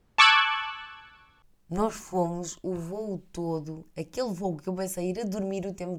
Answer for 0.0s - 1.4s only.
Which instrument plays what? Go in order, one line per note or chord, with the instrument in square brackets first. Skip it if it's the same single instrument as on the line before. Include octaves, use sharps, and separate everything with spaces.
[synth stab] A5 C#6 D6 E6 F#6 G#6